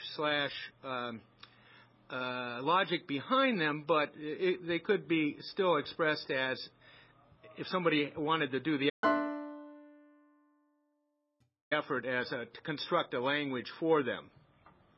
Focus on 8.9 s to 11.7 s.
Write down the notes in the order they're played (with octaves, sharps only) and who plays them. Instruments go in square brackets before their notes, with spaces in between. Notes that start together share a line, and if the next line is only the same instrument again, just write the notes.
[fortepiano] D4 E5 C6 F#6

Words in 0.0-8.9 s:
slash um, logic behind them, but they could be still expressed as if somebody wanted to do the